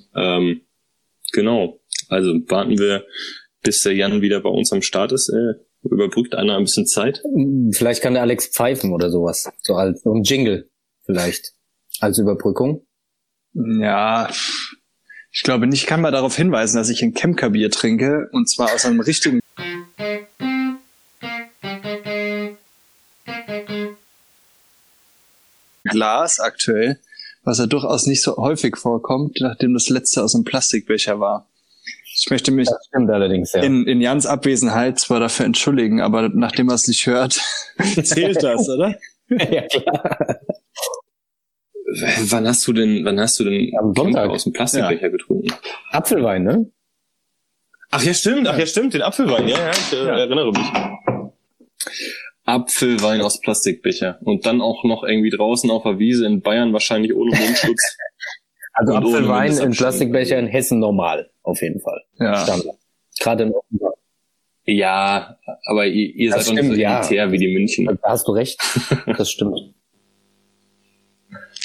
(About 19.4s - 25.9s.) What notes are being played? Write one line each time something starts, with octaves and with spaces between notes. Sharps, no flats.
F3
G#3
C4
A#3
G3
G#3
G#3
A#3
G#3
G#3